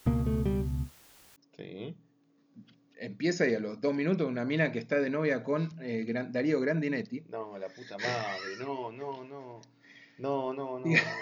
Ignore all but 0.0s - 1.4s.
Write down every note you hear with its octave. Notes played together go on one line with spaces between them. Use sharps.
C#2 B2 A#3
A3
G3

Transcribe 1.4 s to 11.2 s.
Sí. Empieza y a los dos minutos una mina que está de novia con eh, Gran- Darío Grandinetti. No, la puta madre. No, no, no. No, no, no. no, no.